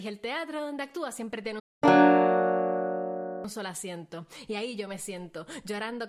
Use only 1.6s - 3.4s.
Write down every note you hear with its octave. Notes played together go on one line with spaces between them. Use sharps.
F#3 A#3 D4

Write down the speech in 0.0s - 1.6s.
y el teatro donde actúa siempre tiene